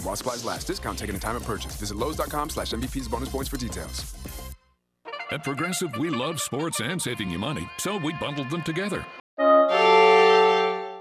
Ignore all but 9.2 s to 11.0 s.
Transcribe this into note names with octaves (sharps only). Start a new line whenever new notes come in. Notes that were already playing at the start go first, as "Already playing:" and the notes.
C#4 F4 D#5
F#3 G4 A4 F5